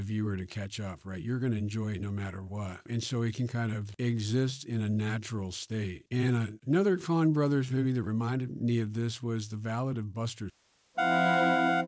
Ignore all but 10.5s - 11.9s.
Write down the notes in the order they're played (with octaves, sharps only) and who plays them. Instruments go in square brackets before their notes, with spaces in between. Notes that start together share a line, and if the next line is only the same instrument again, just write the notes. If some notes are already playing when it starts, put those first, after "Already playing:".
[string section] F3 C4 E4 [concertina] F5 F#5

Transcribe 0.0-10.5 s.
viewer, to catch up, right? You're going to enjoy it no matter what. And so it can kind of exist in a natural state. And another Coen Brothers movie that reminded me of this was The Ballad of Buster